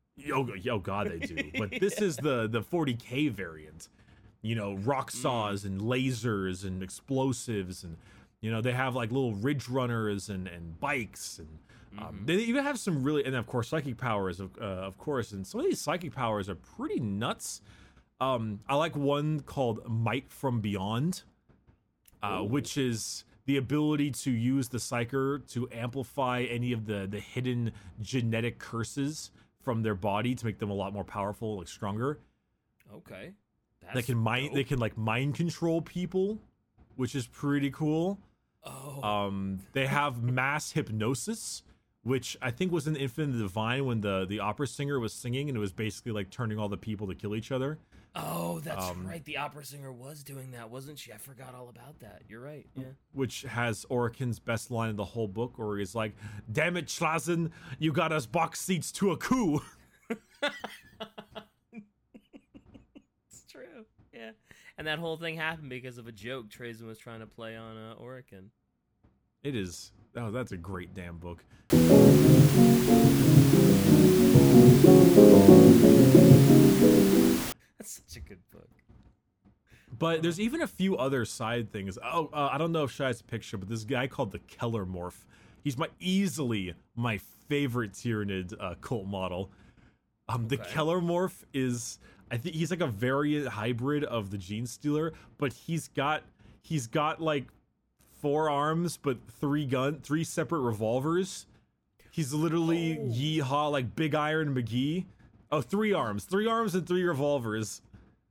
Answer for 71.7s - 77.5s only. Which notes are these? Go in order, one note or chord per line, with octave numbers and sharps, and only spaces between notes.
E2
B2 G#3 C#4 F#4
D2
C3 D#3
C#3
F#3 A#3
F#3
A#3 C#4 F4 A4
C#2
C3 D#3
C#3
E3 G3 C4 E4
G2
D#3 F#3 A3 D4
F#3
A#3 C#4
C#2
B2 F#3 A#3
C#3
E3 G#3 C#4 F#4
F3
G#3 C4 D#4 G4
G2
E3 A3 C#4 F#4
A#2
F3 G#3 C#4
C3
E3 A3 C#4 F#4
C#3
F3 A#3 D#4 G4
G3
A#3 D#4 G#4 B4
G3
B3 E4